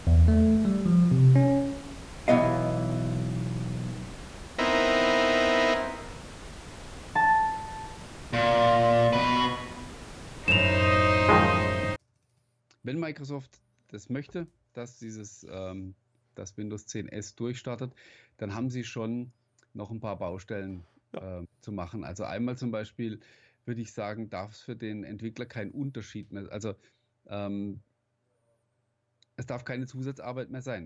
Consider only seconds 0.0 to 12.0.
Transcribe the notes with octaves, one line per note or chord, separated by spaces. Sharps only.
E2
A3
G3
F3
C3
C#4
B1 E3 F#3 B3 D#5 F5
B3 C4 D#4 E4 A#4
A5
A#2
B2 B4
F#2 A2 D#4 C5 D#5 E7 F7
D#3 F3 G#3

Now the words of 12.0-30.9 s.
wenn Microsoft das möchte, dass dieses ähm, dass Windows 10S durchstartet, dann haben sie schon noch ein paar Baustellen ja. äh, zu machen. Also einmal zum Beispiel würde ich sagen, darf es für den Entwickler keinen Unterschied mehr. Also ähm, es darf keine Zusatzarbeit mehr sein.